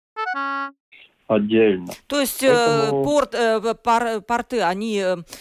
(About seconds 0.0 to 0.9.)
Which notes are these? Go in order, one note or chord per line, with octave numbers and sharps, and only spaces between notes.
A4
F#5
C#4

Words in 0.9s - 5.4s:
отдельно. То есть э, Поэтому... порт, э, пор, порты, они, э,